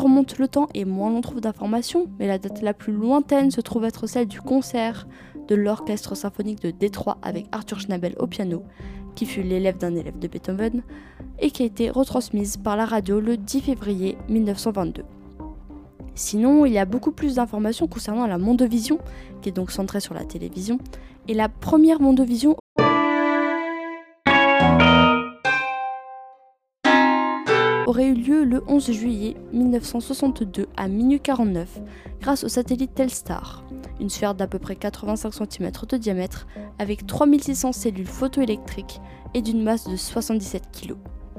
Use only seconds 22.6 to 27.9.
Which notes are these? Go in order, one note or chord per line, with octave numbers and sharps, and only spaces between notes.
D4 E4 D5
C#4 E4 C#5
E2
A#4 D#5
C5 G5
C4 C#4 D#4 F4
B2 G3 A4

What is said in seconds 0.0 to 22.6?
remonte le temps et moins l'on trouve d'informations, mais la date la plus lointaine se trouve être celle du concert de l'Orchestre symphonique de Détroit avec Arthur Schnabel au piano, qui fut l'élève d'un élève de Beethoven, et qui a été retransmise par la radio le 10 février 1922. Sinon, il y a beaucoup plus d'informations concernant la Mondovision, qui est donc centrée sur la télévision, et la première Mondovision